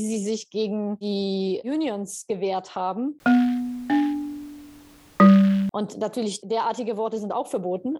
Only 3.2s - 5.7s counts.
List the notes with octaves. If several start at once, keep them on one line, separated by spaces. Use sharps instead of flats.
B3
D4
G3